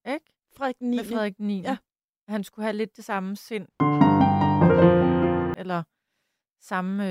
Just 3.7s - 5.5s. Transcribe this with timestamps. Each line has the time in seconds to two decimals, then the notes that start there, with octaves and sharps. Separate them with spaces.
3.80 D3 C6
4.01 G2 A#5
4.20 G2 G5
4.41 D3 A#5
4.61 F2 C5
4.70 A#4
4.78 F3 C5
5.02 C4
5.22 F4